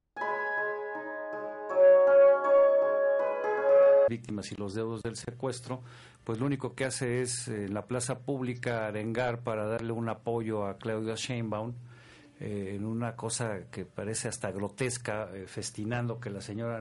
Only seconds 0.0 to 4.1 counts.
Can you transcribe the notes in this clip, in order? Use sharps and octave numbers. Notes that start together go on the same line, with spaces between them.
G#3 G#5 B5
G#3
D#4
G#3
F#3 C#5
C#4
D#4 C#5
G#3
G#3 B4
G#4
C#4
G#4
F#5